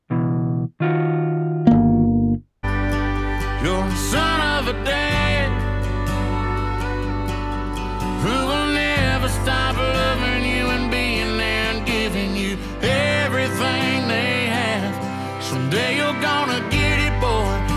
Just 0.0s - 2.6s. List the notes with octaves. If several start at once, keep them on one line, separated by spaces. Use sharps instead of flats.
C#2 B2 E3
D#3 F4 F#4
G1 A#3